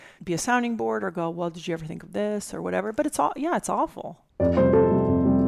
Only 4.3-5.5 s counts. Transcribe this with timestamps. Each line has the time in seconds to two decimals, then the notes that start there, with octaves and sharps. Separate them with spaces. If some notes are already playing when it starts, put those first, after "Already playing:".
4.40 F2 D5
4.57 C3 G3 C5
4.73 F2 A4
4.90 C3 G3
5.07 F2
5.24 C3 G3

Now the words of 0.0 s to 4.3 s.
be a sounding board or go, well, did you ever think of this or whatever? But it's all, yeah, it's awful.